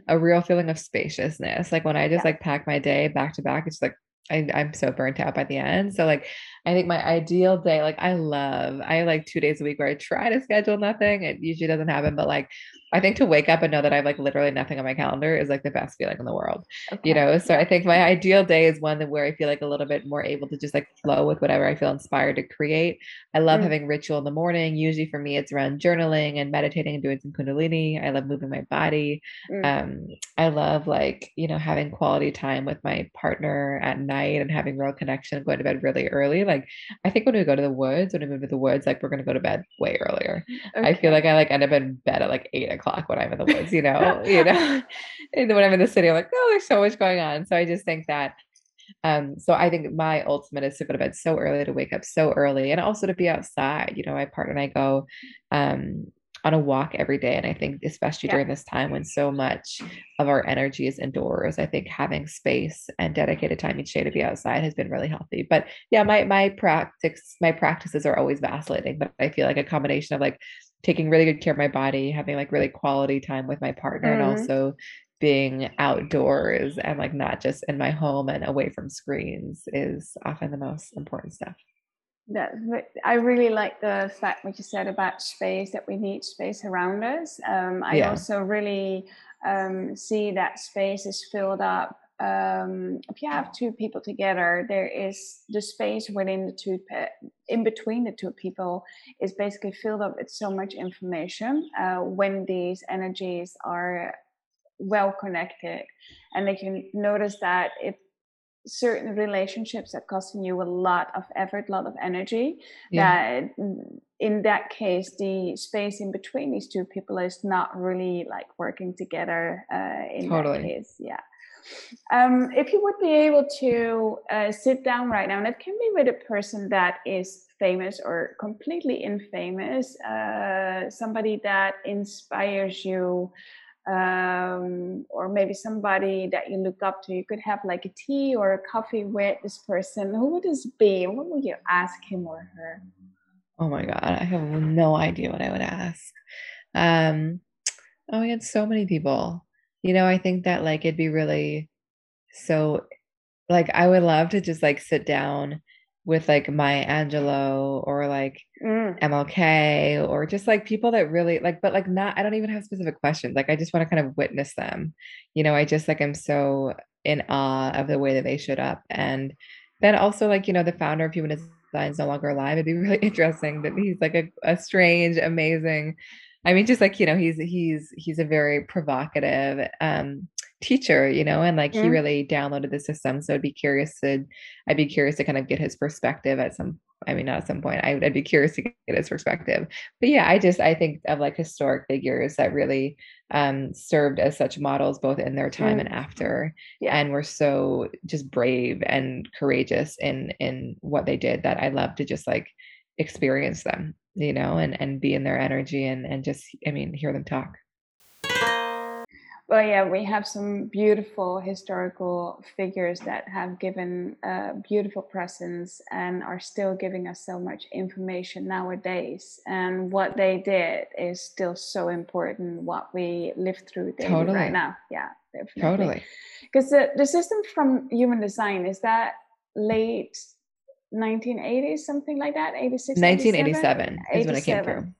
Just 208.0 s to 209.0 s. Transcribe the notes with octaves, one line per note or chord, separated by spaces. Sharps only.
C#5
B4
C5
A#3
D#5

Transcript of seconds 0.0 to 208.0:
a real feeling of spaciousness. Like when I just yeah. like pack my day back to back, it's like I, I'm so burnt out by the end. So like I think my ideal day, like I love, I like two days a week where I try to schedule nothing. It usually doesn't happen, but like I think to wake up and know that I have like literally nothing on my calendar is like the best feeling in the world. Okay. You know, so I think my ideal day is one that where I feel like a little bit more able to just like flow with whatever I feel inspired to create. I love mm. having ritual in the morning. Usually for me, it's around journaling and meditating and doing some kundalini. I love moving my body. Mm. Um, I love like, you know, having quality time with my partner at night and having real connection, and going to bed really early. Like like I think when we go to the woods, when we move to the woods, like we're gonna go to bed way earlier. Okay. I feel like I like end up in bed at like eight o'clock when I'm in the woods, you know, you know. and when I'm in the city, I'm like, oh, there's so much going on. So I just think that um, so I think my ultimate is to go to bed so early to wake up so early and also to be outside. You know, my partner and I go um on a walk every day. And I think, especially yeah. during this time when so much of our energy is indoors, I think having space and dedicated time each day to be outside has been really healthy. But yeah, my my practice my practices are always vacillating, but I feel like a combination of like taking really good care of my body, having like really quality time with my partner, mm-hmm. and also being outdoors and like not just in my home and away from screens is often the most important stuff that I really like the fact what you said about space that we need space around us. Um, I yeah. also really um, see that space is filled up. Um, if you have two people together, there is the space within the two, in between the two people, is basically filled up with so much information. Uh, when these energies are well connected, and they can notice that it certain relationships that costing you a lot of effort, a lot of energy. Yeah. That in that case, the space in between these two people is not really like working together. Uh, in totally. that case, yeah. Um, if you would be able to uh, sit down right now, and it can be with a person that is famous or completely infamous, uh, somebody that inspires you um, or maybe somebody that you look up to. You could have like a tea or a coffee with this person. Who would this be? What would you ask him or her? Oh my god, I have no idea what I would ask. Um, oh, we had so many people. You know, I think that like it'd be really so like I would love to just like sit down with like Maya Angelou or like mm. MLK or just like people that really like, but like not, I don't even have specific questions. Like I just want to kind of witness them. You know, I just like I'm so in awe of the way that they showed up. And then also like, you know, the founder of Human Design is no longer alive. It'd be really interesting that he's like a, a strange, amazing. I mean, just like, you know, he's he's he's a very provocative um teacher, you know, and like mm-hmm. he really downloaded the system. So I'd be curious to, I'd be curious to kind of get his perspective at some, I mean, not at some point, I, would be curious to get his perspective. But yeah, I just, I think of like historic figures that really um, served as such models both in their time mm-hmm. and after. Yeah. And were so just brave and courageous in, in what they did that I love to just like experience them, you know, and, and be in their energy and, and just, I mean, hear them talk.